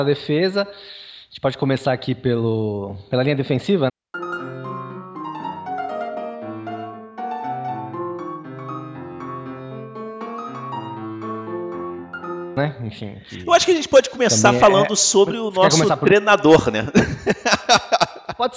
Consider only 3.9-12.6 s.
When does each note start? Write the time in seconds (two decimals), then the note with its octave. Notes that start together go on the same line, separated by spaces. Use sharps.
4.14 F3 F6
4.22 D#6
4.32 F6
4.39 C3
4.64 F#3 C6
4.90 F#3
5.15 D#3 C6
5.24 A#5
5.35 A5
5.40 F#2 A#5
5.65 C#3 F#5
5.78 F5
5.89 A#3 D#5
6.01 F5
6.17 A#3 D#5
6.41 A2
6.67 A3 F5
6.92 A3
7.18 A#3 F#5
7.31 A5
7.43 C3 F#5
7.64 F#5
7.68 A2 A5
7.93 F3 C6
8.19 D#3 C#6
8.44 C3
8.59 C#6
8.69 D#3 D#6
8.95 F2
9.20 C3 C#6
9.46 C3
9.71 A3
9.95 A3
10.21 A#3 C#6
10.38 D#6
10.47 C3
10.55 C#6
10.72 A2 A#5
10.96 A2
11.22 A3 C#6
11.47 F3
11.72 F2 C#6
11.98 F2
12.13 F6
12.22 F3 D#6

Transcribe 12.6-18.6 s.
né? Enfim. Eu acho que a gente pode começar é- falando sobre o nosso por- treinador, né? Pode